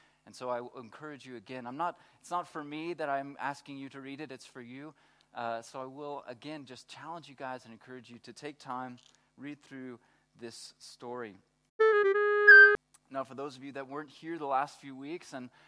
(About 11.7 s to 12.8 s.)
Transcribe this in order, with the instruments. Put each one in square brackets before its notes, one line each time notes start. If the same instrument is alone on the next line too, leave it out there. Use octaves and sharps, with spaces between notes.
[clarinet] A4
G#4
G4
G#4
[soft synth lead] G#6
G6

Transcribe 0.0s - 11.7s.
And so I encourage you again. I'm not, it's not for me that I'm asking you to read it, it's for you. Uh, so I will, again, just challenge you guys and encourage you to take time, read through this story.